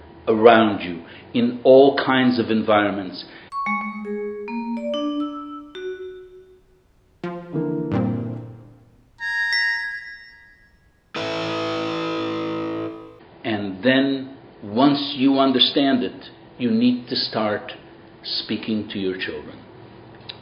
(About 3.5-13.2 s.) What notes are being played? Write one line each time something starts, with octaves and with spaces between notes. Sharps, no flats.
C#6
G#3
G#3
G#4
A#3
D5
D4
E6
F#4
F3
D3 E3 A#3
G2 A#2 C4
A#5 G#6
B6
E4 A4 B4 E5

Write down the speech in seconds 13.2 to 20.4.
And then, once you understand it, you need to start speaking to your children.